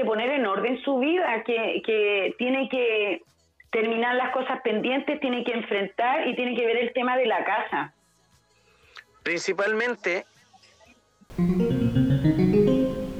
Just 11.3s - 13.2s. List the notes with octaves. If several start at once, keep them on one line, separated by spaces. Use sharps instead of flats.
F3 F4
F#3 F#4
A#3 A#4
C3 C4
A#2 A#3
C3 C4
C#3 C#4
D#3 D#4
F#3 F#4
G#3 G#4
C4 C5